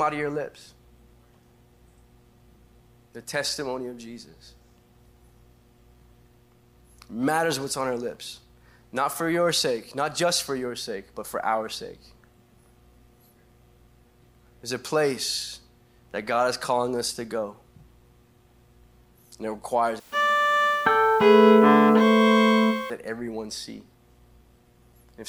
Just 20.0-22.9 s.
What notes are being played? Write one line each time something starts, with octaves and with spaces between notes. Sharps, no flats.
D5
A4 G5
A3 G#4 B4
D3
C5 C#6